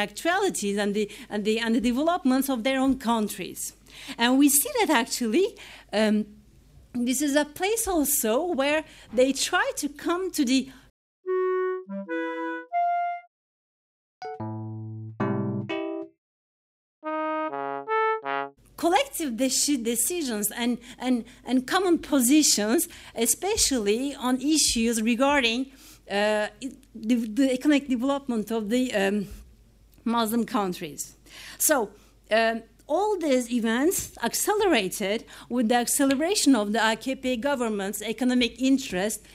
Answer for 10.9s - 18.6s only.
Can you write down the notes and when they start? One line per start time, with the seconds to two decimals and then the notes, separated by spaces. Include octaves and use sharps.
11.27 F#4
11.89 G3
12.08 E4 B4
12.73 F5
14.22 A4 F#5
14.40 A2
15.20 A2 C3 G3 G#3 E4
15.69 E4 G4 D#5
17.05 D#4
17.50 C#3
17.88 A4
18.24 C#3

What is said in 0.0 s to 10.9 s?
actualities and the, and, the, and the developments of their own countries. And we see that actually. Um, this is a place also where they try to come to the